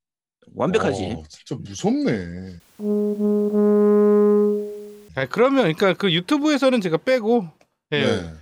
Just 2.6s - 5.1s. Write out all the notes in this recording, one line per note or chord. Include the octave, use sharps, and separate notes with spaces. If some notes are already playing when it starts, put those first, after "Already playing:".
G#3
G#3
G#3